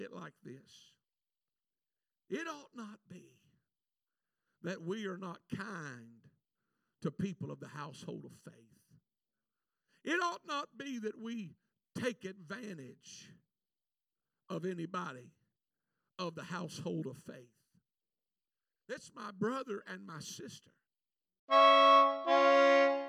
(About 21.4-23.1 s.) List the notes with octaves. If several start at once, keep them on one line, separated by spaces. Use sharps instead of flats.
C#4 E5 C#6
C#4 F4